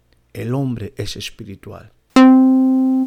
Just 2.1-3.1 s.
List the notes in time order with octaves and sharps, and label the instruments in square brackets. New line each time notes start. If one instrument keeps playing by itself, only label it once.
[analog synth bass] C4